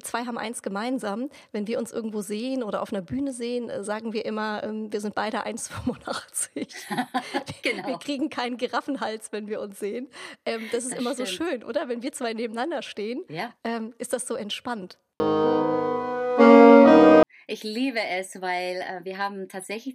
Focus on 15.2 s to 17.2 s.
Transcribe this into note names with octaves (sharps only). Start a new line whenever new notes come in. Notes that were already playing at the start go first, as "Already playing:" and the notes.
Already playing: G#2 D#3
B3
A#3 C#4
G2 D#3 B3 D#4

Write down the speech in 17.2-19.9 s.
Ich liebe es, weil äh, wir haben tatsächlich